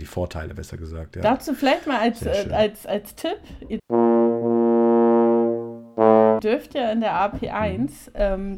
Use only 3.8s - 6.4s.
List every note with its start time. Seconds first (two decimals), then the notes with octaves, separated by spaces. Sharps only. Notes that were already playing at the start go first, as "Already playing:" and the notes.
3.91 A#2
4.43 A#2
5.98 A2